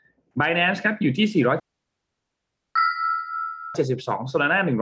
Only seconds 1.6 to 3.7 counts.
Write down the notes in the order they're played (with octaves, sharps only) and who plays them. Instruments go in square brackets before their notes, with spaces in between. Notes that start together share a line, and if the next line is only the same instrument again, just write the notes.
[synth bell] E6 F6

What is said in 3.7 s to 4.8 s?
472 Solana